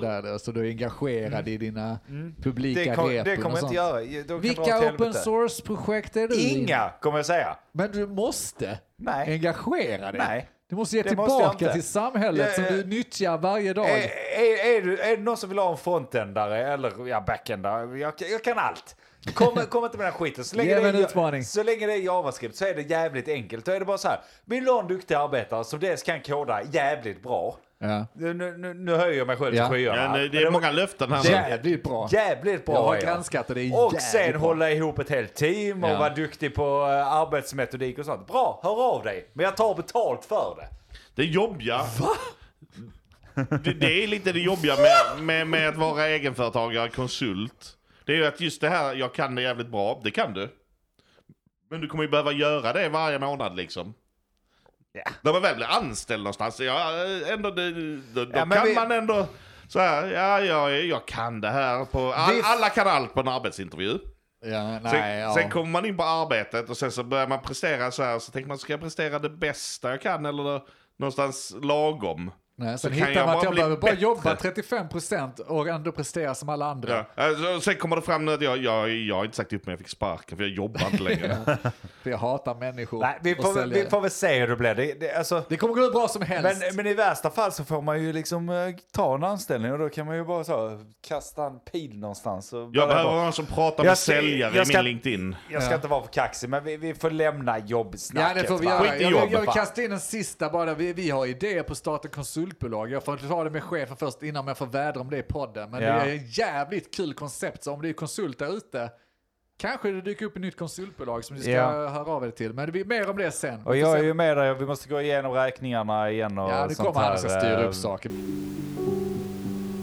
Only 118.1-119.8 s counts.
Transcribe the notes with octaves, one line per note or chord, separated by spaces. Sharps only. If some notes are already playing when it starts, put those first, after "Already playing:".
Already playing: G2 F#4
D3
D3
F#4
G2 G4
G2
G2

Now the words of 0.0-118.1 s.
där. Så du är engagerad i dina publika det, kom, det kommer jag inte göra. Vilka open source-projekt är du i? Inga, kommer jag säga. Men du måste Nej. engagera dig. Nej. Du måste ge Det måste tillbaka inte. till samhället Ja, som du nyttjar varje dag. Är, är, är, du, är det någon som vill ha en frontändare eller ja, backendare? Jag, jag kan allt. Kom, kom inte med den här skiten. Så länge, det är, så länge det är JavaScript så är det jävligt enkelt. Då är det bara så här. Vill du ha en duktig arbetare som dels kan koda jävligt bra. Ja. Nu, nu, nu höjer jag mig själv Ja. till skyarna. Ja, det, det är många löften här. Jävligt bra. Jävligt bra Jag har granskat och det är Och sen bra. hålla ihop ett helt team och Ja. vara duktig på eh, arbetsmetodik och sånt. Bra, hör av dig. Men jag tar betalt för det. Det jobbiga... Det, det är lite det jobbiga med, med, med att vara egenföretagare, konsult. Det är ju att just det här, jag kan det jävligt bra. Det kan du. Men du kommer ju behöva göra det varje månad liksom. Ja. När man väl blir anställd någonstans, ja, ändå, då, då Ja, kan vi- man ändå... Så här, ja, ja, jag kan det här. På, all, alla kan allt på en arbetsintervju. Ja, nej, Sen, ja. sen kommer man in på arbetet och sen så börjar man prestera så här. Så tänker man, ska jag prestera det bästa jag kan eller någonstans lagom? Nej, så sen kan hittar jag man bara att jag bli behöver bara jobba 35% och ändå prestera som alla andra. Ja. Alltså, sen kommer det fram nu att jag, jag, jag har inte sagt upp mig, jag fick sparken för jag jobbar inte längre. För jag hatar människor. Nej, vi får, vi får väl se hur det blir. Det, det, alltså, Det kommer gå hur bra som helst. men, men i värsta fall så får man ju liksom eh, ta en anställning och då kan man ju bara så kasta en pil någonstans. Och Jag bara- behöver någon som pratar med Jag ska- säljare jag ska- i min LinkedIn. Jag ska Ja. inte vara för kaxig, men vi, vi får lämna Ja, jobbsnacket. det får vi göra. Jag, jag, jag vill kasta in en sista bara. Vi, vi har idéer på starta konsultbolag. Jag får ta det med chefen först innan jag får vädra om det i podden. Men Ja. det är ett jävligt kul koncept. Så om det är konsult där ute, Kanske det dyker upp ett nytt konsultbolag som ni ska Ja. höra av er till. Men det blir mer om det sen. Och jag är ju med där, vi måste gå igenom räkningarna igen och Ja, det sånt kommer han ska här, styra eh, upp saker.